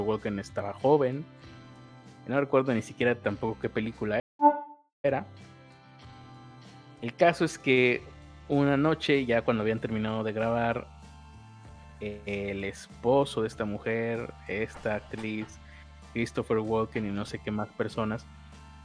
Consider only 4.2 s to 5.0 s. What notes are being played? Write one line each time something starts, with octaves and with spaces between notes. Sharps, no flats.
D4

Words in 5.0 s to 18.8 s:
era, el caso es que una noche, ya cuando habían terminado de grabar, el esposo de esta mujer, esta actriz, Christopher Walken y no sé qué más personas,